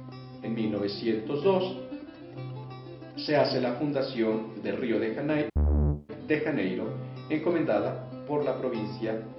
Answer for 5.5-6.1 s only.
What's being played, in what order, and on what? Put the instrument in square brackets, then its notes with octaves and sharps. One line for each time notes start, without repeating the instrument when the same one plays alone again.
[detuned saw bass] D2